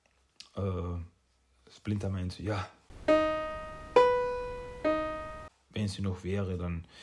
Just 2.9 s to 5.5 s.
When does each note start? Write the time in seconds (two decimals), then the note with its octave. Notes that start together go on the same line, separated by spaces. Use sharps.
3.08 D#4
3.96 B4
4.84 D#4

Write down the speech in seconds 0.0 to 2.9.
äh, Splinter meint so, ja,